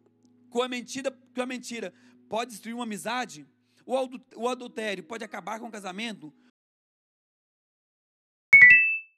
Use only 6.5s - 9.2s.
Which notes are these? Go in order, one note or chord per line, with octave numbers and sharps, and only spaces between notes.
C#7
B6
E7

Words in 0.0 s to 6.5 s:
que a mentira, que a mentira pode destruir uma amizade, o adultério pode acabar com o casamento,